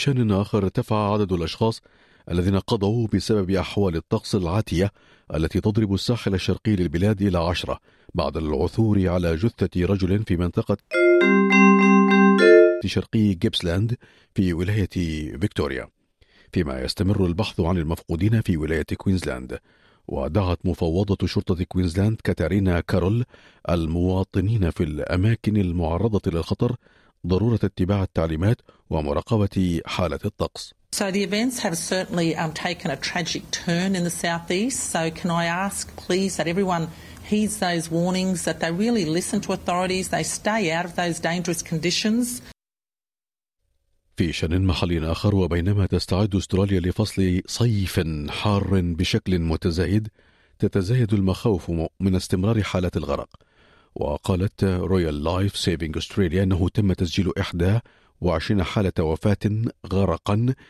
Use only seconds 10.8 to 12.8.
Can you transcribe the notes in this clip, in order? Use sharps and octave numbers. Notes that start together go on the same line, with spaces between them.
F4 C5 D#5
G3 C4 G4
G3 C4 G4
G3 C4 G4
G3 C4 G4
F4 A4 C5 D#5